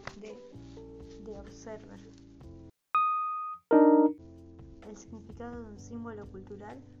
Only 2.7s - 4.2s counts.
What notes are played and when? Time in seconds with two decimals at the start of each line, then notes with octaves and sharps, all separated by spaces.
2.95 D#6
3.71 D4 D#4 A#4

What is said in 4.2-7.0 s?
El significado de un símbolo cultural